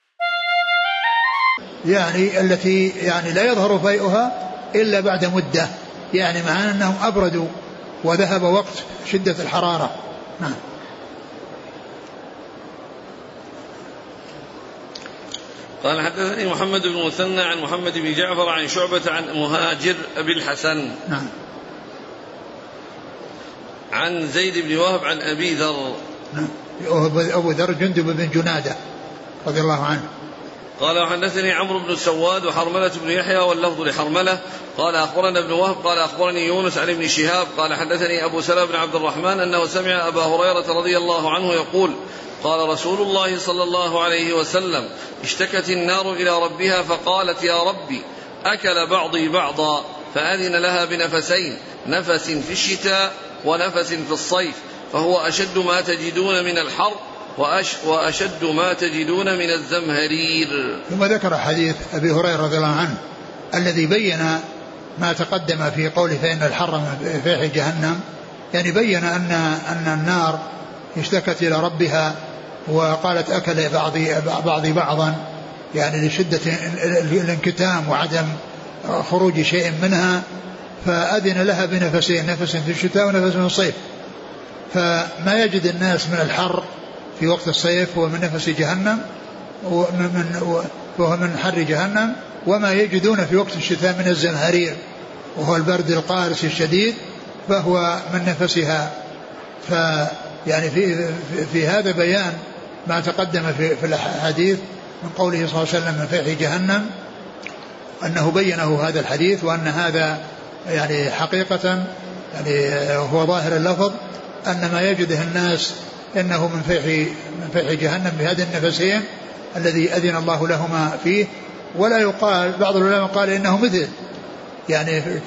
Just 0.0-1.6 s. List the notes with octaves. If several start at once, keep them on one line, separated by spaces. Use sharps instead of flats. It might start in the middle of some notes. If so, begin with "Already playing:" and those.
F5
F5
F5
G5
A#5
C6
C#6
C6